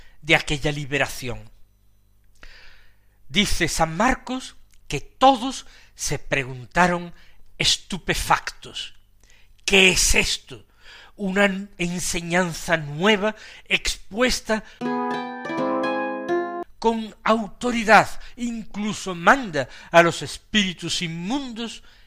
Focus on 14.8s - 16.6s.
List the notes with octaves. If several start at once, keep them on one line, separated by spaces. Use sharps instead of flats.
B3 G#4
G5 A5
E4 D5
G#3 C4
G#5
F4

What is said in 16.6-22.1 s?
con autoridad, incluso manda a los espíritus inmundos